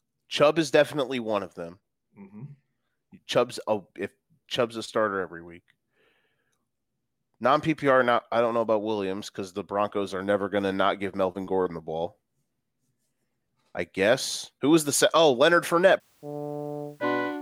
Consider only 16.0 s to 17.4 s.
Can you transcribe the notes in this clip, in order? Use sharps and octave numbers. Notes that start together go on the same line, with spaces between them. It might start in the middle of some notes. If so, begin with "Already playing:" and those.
D3
B2 D4 F#4 B4 D5 C6